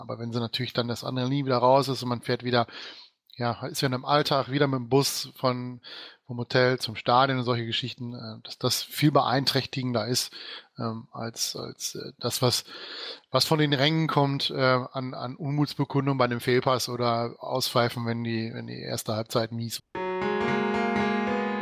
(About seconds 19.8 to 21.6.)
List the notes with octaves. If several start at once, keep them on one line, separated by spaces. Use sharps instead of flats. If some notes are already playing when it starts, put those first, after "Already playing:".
F#3
G#3
A#3
G#3
A#3
G#3
A#3
B3